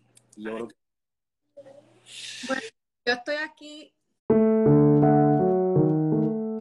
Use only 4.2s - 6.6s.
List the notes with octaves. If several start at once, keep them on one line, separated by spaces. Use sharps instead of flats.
A3
D3
A3 E5 F#5
F#3
D#3
A3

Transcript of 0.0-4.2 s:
Yo, estoy aquí,